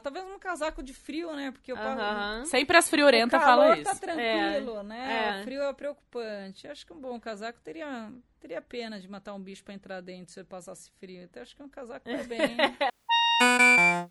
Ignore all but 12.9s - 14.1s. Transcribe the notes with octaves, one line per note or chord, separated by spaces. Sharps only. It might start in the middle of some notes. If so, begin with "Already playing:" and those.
A#5
B3
B3 D7
F3